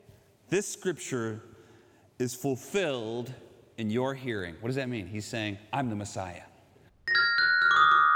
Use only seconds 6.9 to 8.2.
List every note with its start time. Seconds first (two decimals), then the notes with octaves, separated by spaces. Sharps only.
7.08 A#6
7.15 F6 G#6
7.38 F#6
7.62 F6
7.71 D6
7.76 D#6
7.91 D6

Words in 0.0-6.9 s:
this scripture is fulfilled in your hearing. What does that mean? He's saying, I'm the Messiah.